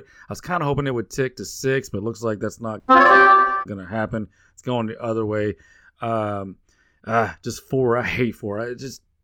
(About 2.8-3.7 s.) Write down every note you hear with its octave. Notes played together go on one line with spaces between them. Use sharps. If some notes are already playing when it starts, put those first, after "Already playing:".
C4
F4
C#5
D5
G4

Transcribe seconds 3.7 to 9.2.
going to happen. It's going the other way. Um, ah, just four. I hate four. I just